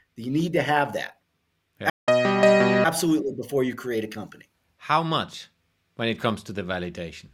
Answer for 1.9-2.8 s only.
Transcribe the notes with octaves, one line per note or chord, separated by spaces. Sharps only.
B2 D#5
G3
G3 D#5
B2